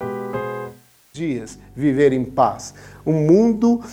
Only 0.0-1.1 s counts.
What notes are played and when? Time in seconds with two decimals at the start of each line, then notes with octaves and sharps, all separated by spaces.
0.01 B2 G#3 B3 G4 B4
0.33 B2 G#3 B3 G#4 C5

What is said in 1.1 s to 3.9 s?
dias viver em paz. Um mundo